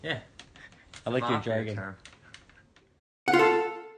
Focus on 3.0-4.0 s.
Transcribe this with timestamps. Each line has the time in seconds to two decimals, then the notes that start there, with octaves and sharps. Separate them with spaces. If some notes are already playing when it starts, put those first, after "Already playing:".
3.28 F#5
3.33 F4
3.39 A4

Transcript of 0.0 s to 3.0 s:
Yeah, I like your jargon. term.